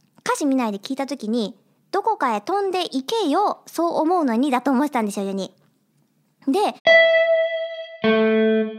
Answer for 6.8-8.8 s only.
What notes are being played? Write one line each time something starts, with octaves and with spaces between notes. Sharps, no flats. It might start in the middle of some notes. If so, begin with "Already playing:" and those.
E5
A3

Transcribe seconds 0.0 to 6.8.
歌詞見ないで聞いた時に、どこかへ飛んで行けよ、そう思うのにだと思ってたんですよ、世に。で、